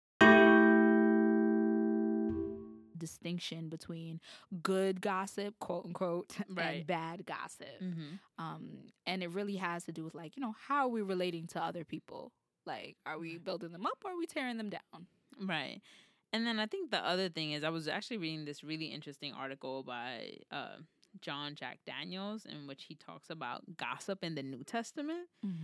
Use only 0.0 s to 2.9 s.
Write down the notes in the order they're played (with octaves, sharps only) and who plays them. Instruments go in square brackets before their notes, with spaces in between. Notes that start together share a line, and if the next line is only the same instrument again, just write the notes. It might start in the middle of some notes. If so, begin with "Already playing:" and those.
[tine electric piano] A3 E4 G4 C#6 G6 A#6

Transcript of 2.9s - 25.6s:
distinction between good gossip, quote unquote, Right. and bad gossip. Mm-hmm. Um, and it really has to do with like, you know, how are we relating to other people? Like, are we building them up or are we tearing them down? Right. And then I think the other thing is I was actually reading this really interesting article by uh, John Jack Daniels in which he talks about gossip in the New Testament.